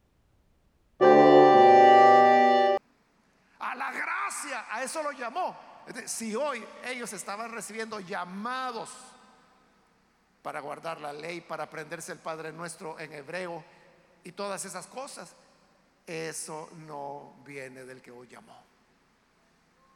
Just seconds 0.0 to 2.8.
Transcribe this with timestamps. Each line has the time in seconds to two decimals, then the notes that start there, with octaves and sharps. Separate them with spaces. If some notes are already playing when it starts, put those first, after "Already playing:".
1.01 D2 F#4 G4 C5 D5 G5
1.54 B2